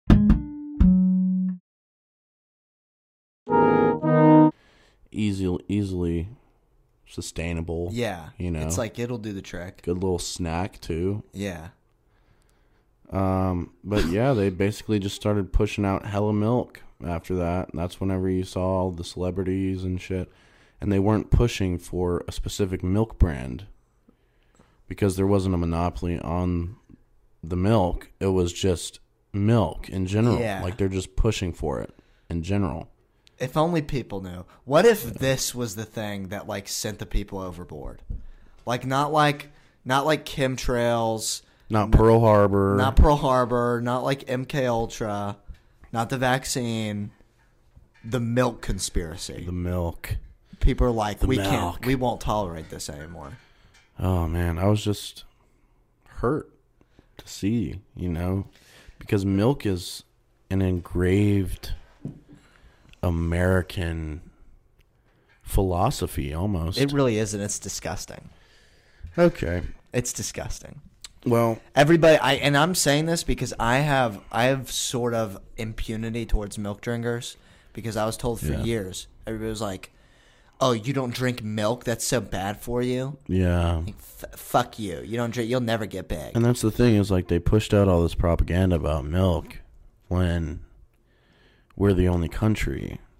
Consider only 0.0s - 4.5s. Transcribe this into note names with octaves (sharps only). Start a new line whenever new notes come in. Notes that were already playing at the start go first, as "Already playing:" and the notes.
G#3
D4
F#3
A1 D#2 B3 G#4 A#4
D#3 B3 D#4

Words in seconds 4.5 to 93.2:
easy, easily sustainable. Yeah. You know. It's like it'll do the trick. good little snack too. Yeah. Um, but yeah, they basically just started pushing out hella milk after that. And that's whenever you saw all the celebrities and shit. And they weren't pushing for a specific milk brand because there wasn't a monopoly on the milk. It was just milk in general. Yeah. Like they're just pushing for it in general. If only people knew. What if this was the thing that like sent the people overboard? Like not like not like chemtrails, Not Pearl Harbor. not Pearl Harbor, not like MK Ultra, not the vaccine, the milk conspiracy. the milk. people are like, we milk. can't, we won't tolerate this anymore. Oh man, I was just hurt to see, you know, because milk is an engraved American philosophy almost. It really is, and it's disgusting. okay. It's disgusting. Well, Everybody, I and I'm saying this because I have I have sort of impunity towards milk drinkers because I was told for Yeah. years everybody was like, "Oh, you don't drink milk? That's so bad for you." yeah. F- fuck you. You don't drink. You'll never get big. And that's the thing is like they pushed out all this propaganda about milk when we're the only country